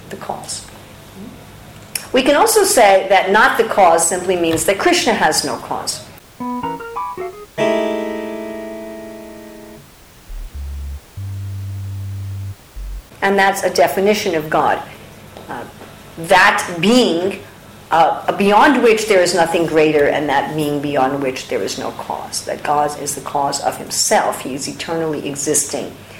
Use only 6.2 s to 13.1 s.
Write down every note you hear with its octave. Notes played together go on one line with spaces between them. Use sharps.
B3
E3 C#4 A#4 B4 A#5
A#4 F6
G#5 B5 C#6 D6
F#4 G4 A4 F5
G#4
G#3 A3 D#4 E4 G4
D1
C#2
G2
F#1